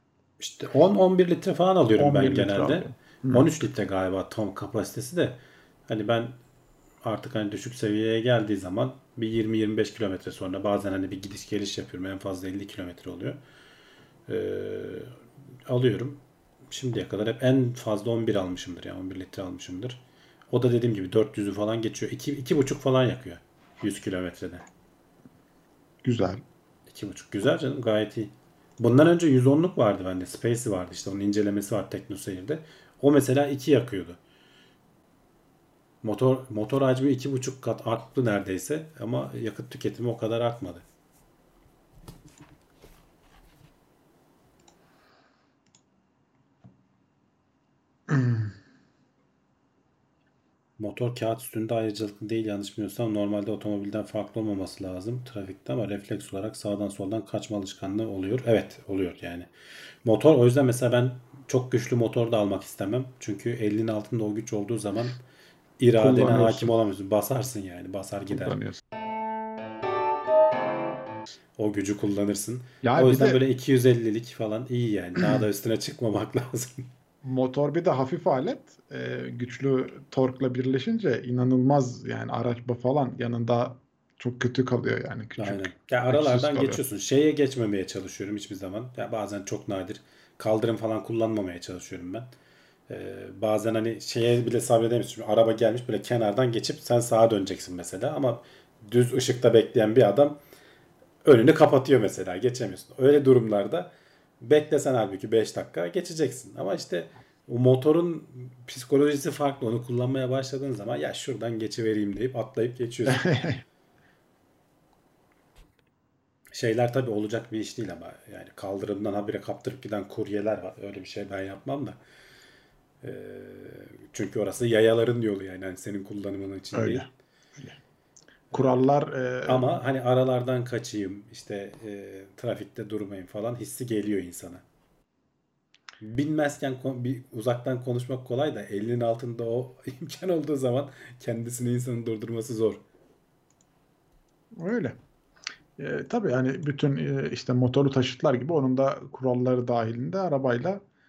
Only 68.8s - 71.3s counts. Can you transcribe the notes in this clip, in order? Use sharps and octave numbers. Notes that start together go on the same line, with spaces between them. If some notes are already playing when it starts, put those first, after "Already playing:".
A3
A2
D4 F#4 G4 A4
D#4 A5
C#3 E3 F#3 A3 A#3 C4
A2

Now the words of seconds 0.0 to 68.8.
İşte 10-11 litre falan alıyorum 11 ben litre genelde. alıyor. 13 litre galiba tam kapasitesi de. Hani ben artık hani düşük seviyeye geldiği zaman bir 20-25 kilometre sonra bazen hani bir gidiş geliş yapıyorum. En fazla 50 kilometre oluyor. Ee, alıyorum. Şimdiye kadar hep en fazla 11 almışımdır. Yani 11 litre almışımdır. O da dediğim gibi 400'ü falan geçiyor. 2 2,5 falan yakıyor 100 kilometrede. Güzel. 2,5 güzel canım gayet iyi. Bundan önce 110'luk vardı bende. Space'i vardı işte onun incelemesi var TeknoSeyir'de. O mesela 2 yakıyordu. Motor motor hacmi 2,5 kat arttı neredeyse ama yakıt tüketimi o kadar artmadı. Motor kağıt üstünde ayrıcalıklı değil yanlış bilmiyorsam normalde otomobilden farklı olmaması lazım trafikte ama refleks olarak sağdan soldan kaçma alışkanlığı oluyor. Evet oluyor yani. Motor o yüzden mesela ben çok güçlü motor da almak istemem. Çünkü elinin altında o güç olduğu zaman iradene hakim olamıyorsun. Basarsın yani basar gider.